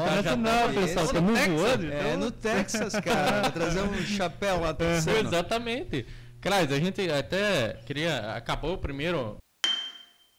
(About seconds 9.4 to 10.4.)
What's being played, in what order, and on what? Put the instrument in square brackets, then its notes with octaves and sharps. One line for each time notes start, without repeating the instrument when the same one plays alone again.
[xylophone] G7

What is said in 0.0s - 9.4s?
internacional, Esse- pessoal. Estamos voando. É então. no Texas, cara. Trazer um chapéu lá texano. Exatamente. Crais, a gente até queria. Acabou o primeiro.